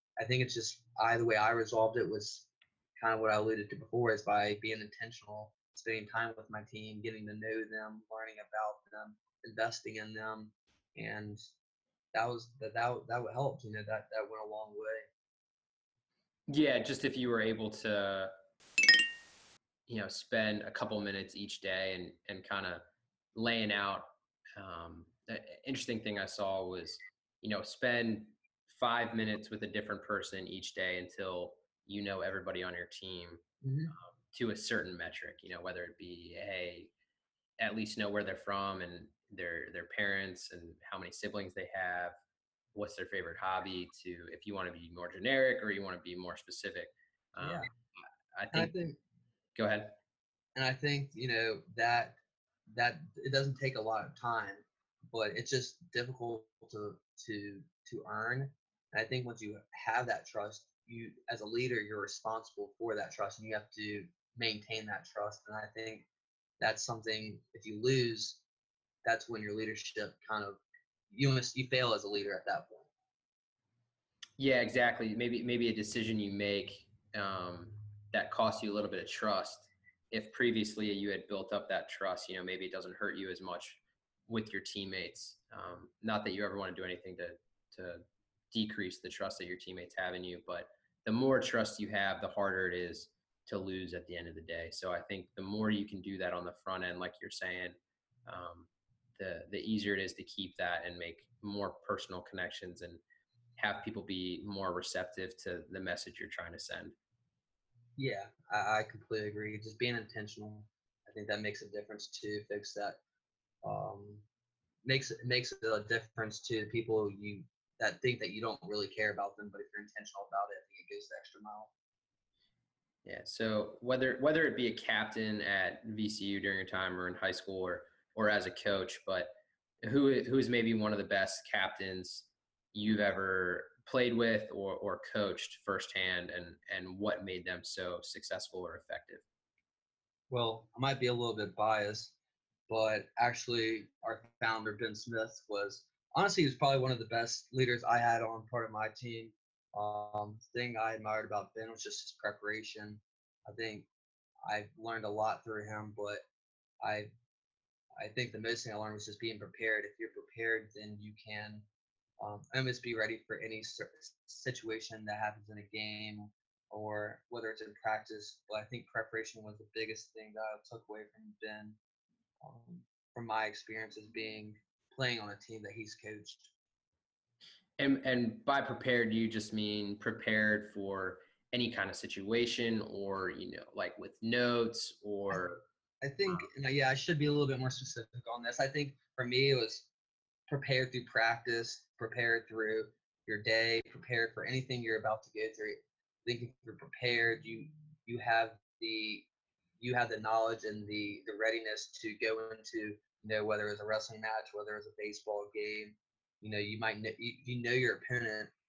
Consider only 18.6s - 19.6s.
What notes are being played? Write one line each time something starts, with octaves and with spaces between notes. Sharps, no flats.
E7
C#7
A#6
G7
F7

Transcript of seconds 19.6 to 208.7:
you know, spend a couple minutes each day and and kind of laying out. Um, interesting thing I saw was, you know, spend five minutes with a different person each day until you know everybody on your team. Mm-hmm. Um, to a certain metric, you know, whether it be, hey, at least know where they're from and their their parents and how many siblings they have, what's their favorite hobby, to if you want to be more generic or you want to be more specific. Um, yeah. I think, I think. Go ahead. And I think you know that that it doesn't take a lot of time, but it's just difficult to to to earn. And I think once you have that trust, you as a leader, you're responsible for that trust, and you have to maintain that trust. And I think that's something if you lose, that's when your leadership kind of you must you fail as a leader at that point. Yeah, exactly. Maybe maybe a decision you make um, that costs you a little bit of trust. If previously you had built up that trust, you know maybe it doesn't hurt you as much with your teammates. Um, not that you ever want to do anything to to decrease the trust that your teammates have in you, but the more trust you have, the harder it is to lose at the end of the day. So I think the more you can do that on the front end, like you're saying, um, the the easier it is to keep that and make more personal connections and have people be more receptive to the message you're trying to send. Yeah, I, I completely agree. Just being intentional, I think that makes a difference too. Fix that. Um, makes makes a difference to people you that think that you don't really care about them, but if you're intentional about it, I think it goes the extra mile. Yeah. So whether whether it be a captain at VCU during your time or in high school or or as a coach, but who who's maybe one of the best captains you've ever played with or, or coached firsthand and and what made them so successful or effective? Well, I might be a little bit biased, but actually, our founder Ben Smith was honestly he was probably one of the best leaders I had on part of my team. Um, thing I admired about Ben was just his preparation. I think I've learned a lot through him, but I I think the most thing I learned was just being prepared. If you're prepared, then you can um, almost be ready for any situation that happens in a game or whether it's in practice. But I think preparation was the biggest thing that I took away from Ben, um, from my experiences being playing on a team that he's coached. And and by prepared, you just mean prepared for any kind of situation, or you know, like with notes, or. I think, um, yeah, I should be a little bit more specific on this. I think for me, it was prepared through practice, prepared through your day, prepared for anything you're about to go through. I think if you're prepared, you you have the you have the knowledge and the the readiness to go into you know whether it's a wrestling match, whether it's a baseball game. You know, you might know you, you know your opponent